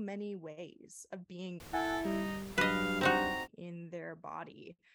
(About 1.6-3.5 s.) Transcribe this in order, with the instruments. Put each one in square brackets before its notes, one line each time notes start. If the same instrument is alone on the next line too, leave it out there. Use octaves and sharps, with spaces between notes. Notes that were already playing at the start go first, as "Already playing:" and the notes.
[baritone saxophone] E4 [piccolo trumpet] A4 [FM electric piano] F#5 G#5
[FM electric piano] G3 [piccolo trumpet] D#4
[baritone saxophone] G2 [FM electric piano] F#3 [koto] B4 D#5 [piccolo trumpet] F5
[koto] C4 D#4 F#4 [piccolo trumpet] A#5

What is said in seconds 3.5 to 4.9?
in their body